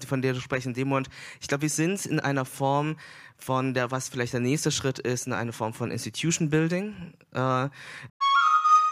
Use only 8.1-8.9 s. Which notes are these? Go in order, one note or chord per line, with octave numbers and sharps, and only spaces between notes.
C#6
F6
D#6
D#6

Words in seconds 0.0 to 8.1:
von der du sprechen, Demo. Und ich glaube, wir sind in einer Form von der, was vielleicht der nächste Schritt ist, in eine Form von Institution Building, äh, äh,